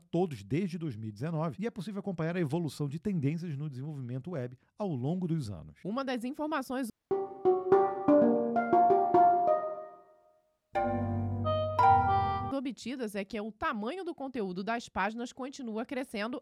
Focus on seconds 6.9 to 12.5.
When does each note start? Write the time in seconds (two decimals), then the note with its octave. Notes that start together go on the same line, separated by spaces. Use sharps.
7.11 G4
7.45 F#4
7.72 G4
8.08 D4
8.22 A#3
8.56 F5
8.73 F4
8.90 G4
9.14 F4
9.47 D#5
10.75 G1 A#3 B3 F4 D5 G5
11.46 D#5
11.79 F1 G#2 B3 A#4 G5 B5
12.08 G4